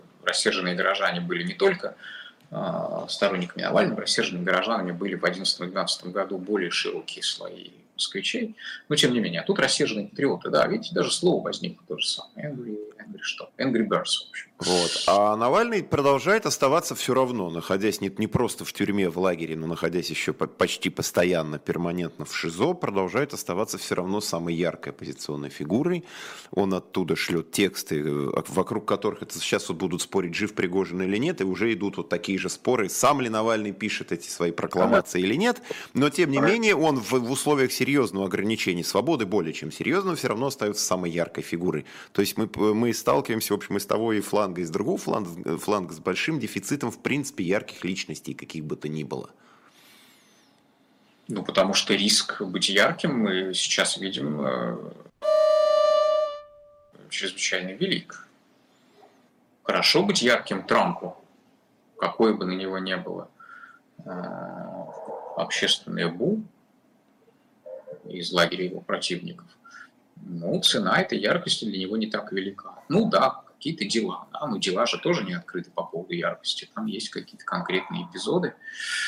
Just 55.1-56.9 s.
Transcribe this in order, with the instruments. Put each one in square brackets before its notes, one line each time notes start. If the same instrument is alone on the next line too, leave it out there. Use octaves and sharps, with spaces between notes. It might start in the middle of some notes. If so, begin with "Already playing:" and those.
[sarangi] D5 [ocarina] D#5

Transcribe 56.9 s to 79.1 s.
чрезвычайно велик. Хорошо быть ярким Трампу, какое бы на него ни было э, общественное бу, из лагеря его противников, ну, цена этой яркости для него не так велика. Ну да, какие-то дела, да, но дела же тоже не открыты по поводу яркости. Там есть какие-то конкретные эпизоды,